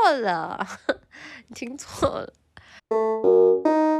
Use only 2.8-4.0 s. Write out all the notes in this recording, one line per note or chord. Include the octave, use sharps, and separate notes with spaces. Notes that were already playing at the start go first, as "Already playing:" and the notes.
A3
F#2
D#4